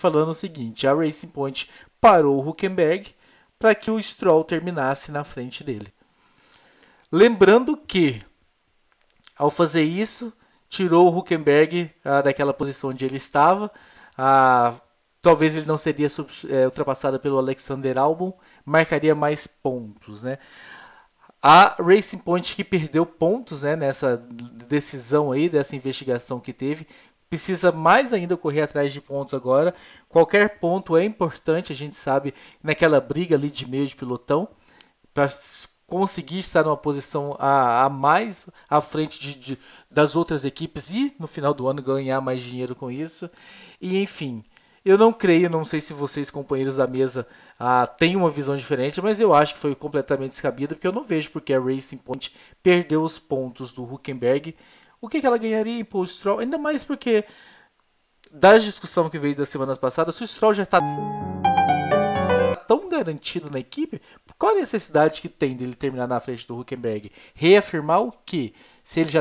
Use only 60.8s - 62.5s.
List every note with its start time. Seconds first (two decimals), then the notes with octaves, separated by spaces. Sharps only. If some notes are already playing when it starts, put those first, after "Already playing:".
Already playing: D3 G#5
60.97 G#3
61.21 F#2
61.44 F3 G5
61.57 G5
61.68 D3 F#5
61.91 G#3 D5
62.15 F#2 C#5
62.29 B4
62.39 C5